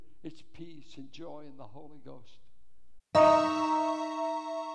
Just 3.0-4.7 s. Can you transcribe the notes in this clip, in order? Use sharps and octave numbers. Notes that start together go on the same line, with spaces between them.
D#4 E5 A#5 C#6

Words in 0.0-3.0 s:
it's peace and joy in the Holy Ghost.